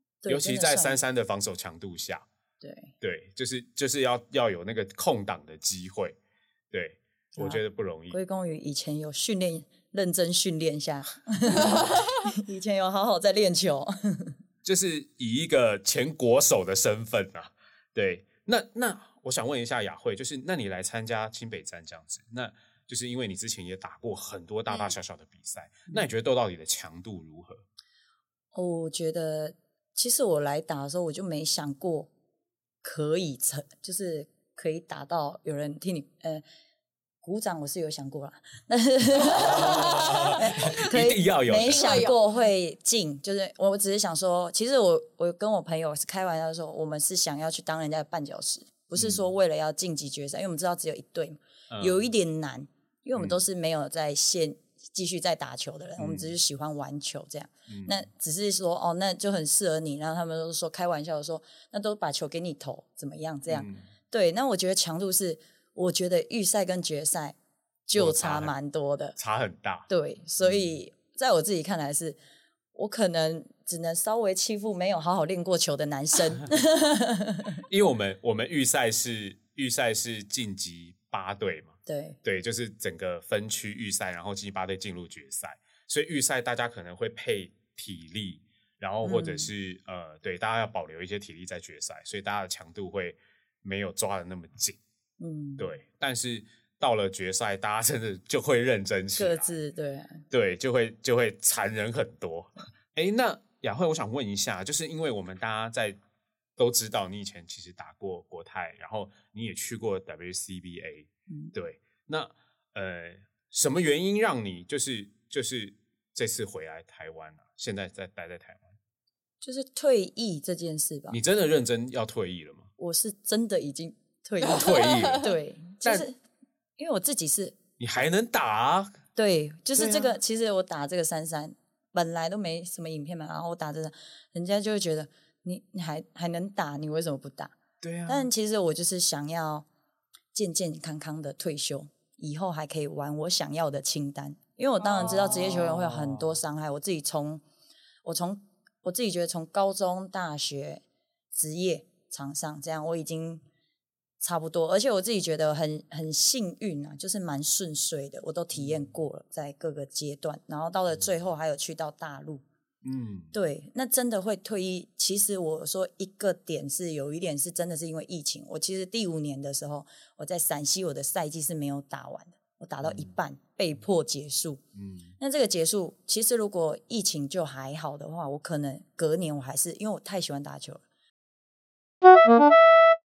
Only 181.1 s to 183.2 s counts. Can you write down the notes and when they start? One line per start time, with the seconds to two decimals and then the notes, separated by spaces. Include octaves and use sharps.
182.04 F#4
182.15 E5
182.27 A#3
182.39 D4
182.51 E5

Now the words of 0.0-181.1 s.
尤其在真的算珊珊的防守强度下，对，对，就是就是要要有那个空档的机会，对啊。我觉得不容易。归功于以前有训练，认真训练下，以前有好好在练球。就是以一个前国手的身份啊，对，那那我想问一下雅慧，就是那你来参加清北站这样子，那就是因为你之前也打过很多大大小小的比赛，那你觉得斗到底的强度如何？哦我觉得其实我来打的时候，我就没想过可以成，就是可以打到有人替你呃鼓掌，我是有想过啦，但是可以一定要有没想过会进，就是我只是想说，其实我我跟我朋友是开玩笑说，我们是想要去当人家的绊脚石，不是说为了要晋级决赛，因为我们知道只有一队嘛，嗯有一点难，因为我们都是没有在线继续在打球的人，我们只是喜欢玩球这样。那只是说哦，那就很适合你。然后他们都说开玩笑的说，那都把球给你投，怎么样？这样、对。那我觉得强度是，我觉得预赛跟决赛就差蛮多的。差很大，对，所以在我自己看来是，我可能只能稍微欺负没有好好练过球的男生。因为我们我们预赛是预赛是晋级八队嘛，对对，就是整个分区预赛，然后晋级八队进入决赛，所以预赛大家可能会配体力，然后或者是、呃，对，大家要保留一些体力在决赛，所以大家的强度会没有抓的那么紧，嗯，对。但是到了决赛，大家真的就会认真起来，各自对。对，就会就会残忍很多。哎，那雅慧，我想问一下，就是因为我们大家在 都知道你以前其实打过国泰，然后你也去过 WCBA，嗯对，那 呃，什么原因让你就是就是这次回来台湾啊？现在在待在台湾，就是退役这件事吧，你真的认真要退役了吗？我是真的已经退役 退役了对，就但是因为我自己是你还能打啊？对，就是这个。其实我打这个三三本来都没什么影片嘛，然后我打这个，人家就会觉得你你还还能打，你为什么不打？对啊但其实我就是想要健健康康的退休，以后还可以玩我想要的清单。因为我当然知道职业球员会有很多伤害，我自己从我从我自己觉得从高中、大学、职业场上这样，我已经差不多，而且我自己觉得很很幸运啊，就是蛮顺遂的，我都体验过了，在各个阶段，然后到了最后还有去到大陆，嗯，对，那真的会退役。其实我说一个点是有一点是真的是因为疫情。我其实第五年的时候，我在陕西，我的赛季是没有打完的，我打到一半、被迫结束。嗯，那这个结束，其实如果疫情就还好的话，我可能隔年我还是因为我太喜欢打球了，